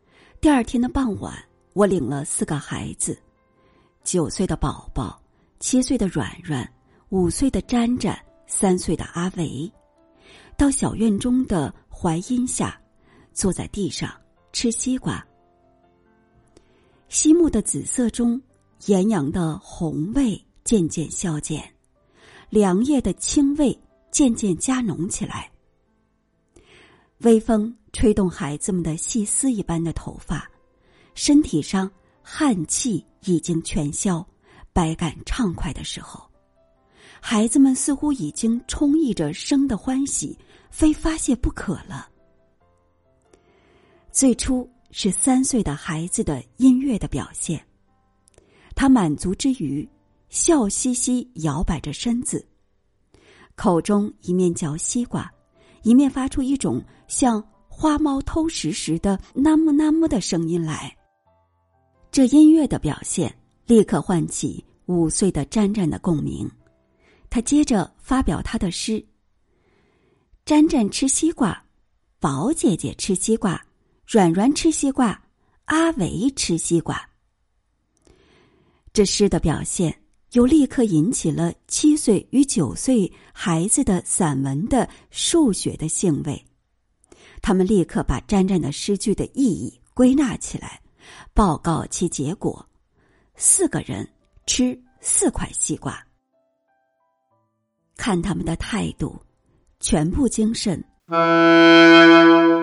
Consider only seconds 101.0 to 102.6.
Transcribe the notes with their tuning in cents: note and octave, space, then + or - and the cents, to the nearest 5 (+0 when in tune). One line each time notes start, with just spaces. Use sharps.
E3 +15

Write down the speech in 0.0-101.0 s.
第二天的傍晚，我领了四个孩子。九岁的宝宝，七岁的软软，五岁的沾沾，三岁的阿维，到小院中的槐荫下，坐在地上吃西瓜。西木的紫色中，炎阳的红味渐渐消减，凉叶的清味渐渐加浓起来。微风吹动孩子们的细丝一般的头发，身体上汗气。已经全消，百感畅快的时候，孩子们似乎已经充溢着生的欢喜，非发泄不可了。最初是三岁的孩子的音乐的表现，他满足之余，笑嘻嘻摇摆着身子，口中一面嚼西瓜，一面发出一种像花猫偷食时的“那么那么”的声音来。这音乐的表现立刻唤起五岁的詹詹的共鸣，他接着发表他的诗：“詹詹吃西瓜，宝姐姐吃西瓜，软软吃西瓜，阿维吃西瓜。”这诗的表现又立刻引起了七岁与九岁孩子的散文的数学的兴味，他们立刻把詹詹的诗句的意义归纳起来。报告其结果：四个人吃四块西瓜。看他们的态度，全部精神